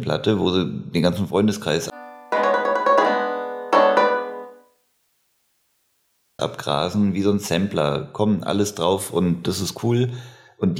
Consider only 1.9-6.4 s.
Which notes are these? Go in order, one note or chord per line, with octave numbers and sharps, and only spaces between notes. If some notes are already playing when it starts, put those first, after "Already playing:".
Already playing: B3 D4
G#3 B3 D4 B4
C#5
B4
C#5
B4
C#5
G#3 B3 D4 G#4 B4
G#3 B3 D4 A4 C#5
B4 D5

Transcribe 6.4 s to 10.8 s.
abgrasen, wie so ein Sampler. Kommen alles drauf und das ist cool. Und